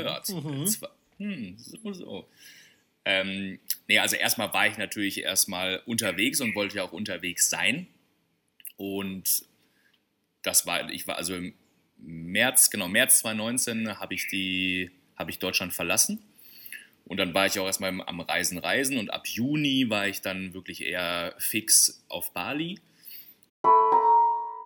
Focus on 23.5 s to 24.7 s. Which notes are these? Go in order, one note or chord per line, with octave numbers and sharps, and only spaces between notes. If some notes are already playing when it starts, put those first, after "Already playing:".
A3 B5
A#5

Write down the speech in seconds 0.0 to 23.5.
hört. Mhm. Zwei, hm, so, so. Ähm, nee, also erstmal war ich natürlich erstmal unterwegs und wollte ja auch unterwegs sein. Und das war, ich war also im März, genau, März 2019 habe ich die, habe ich Deutschland verlassen. Und dann war ich auch erstmal am Reisen, Reisen. Und ab Juni war ich dann wirklich eher fix auf Bali.